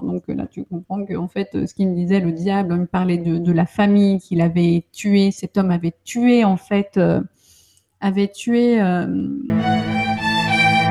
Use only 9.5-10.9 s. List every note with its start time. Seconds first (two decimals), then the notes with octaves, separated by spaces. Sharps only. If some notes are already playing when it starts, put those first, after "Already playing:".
Already playing: A2 E3
9.61 F#5
9.91 G5
10.21 A2 E3 A5
10.51 G5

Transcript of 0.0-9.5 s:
Donc là, tu comprends que en fait, ce qu'il me disait, le diable, il me parlait de, la famille qu'il avait tué. Cet homme avait tué en fait, euh, avait tué euh,